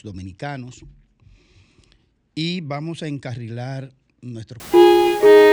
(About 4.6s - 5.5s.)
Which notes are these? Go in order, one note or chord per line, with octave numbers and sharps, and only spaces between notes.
F4 G#4
D#4 G#4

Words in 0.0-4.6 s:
dominicanos, y vamos a encarrilar nuestro